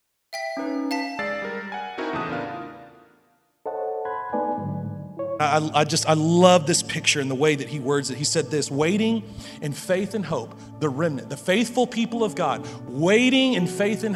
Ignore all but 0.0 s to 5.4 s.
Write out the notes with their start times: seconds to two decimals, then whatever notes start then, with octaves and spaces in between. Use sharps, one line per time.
0.33 E5 G5 B6
0.57 C#4 D#4 B4
0.91 F5 A5 B6
1.19 G#3 D5 E6 A6 C7
1.42 G3 A#4
1.72 F#5 G#5
1.98 C4 D#4 E4 F#4 A#4
2.13 E2 A2 C#3 A5 D#6 F#6
2.28 B3 D4 F4 A#4 F5
3.66 A4 C5 C#5 D#5 F#5 A5
4.05 A5 B5 C6 F#6 G#6
4.33 A3 B3 D#4 B4 D5 G#5
4.58 G#2 D3 F#3
5.17 E4 C#5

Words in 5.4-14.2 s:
I, I, just, I love this picture and the way that he words it. He said this waiting in faith and hope, the remnant, the faithful people of God, waiting in faith and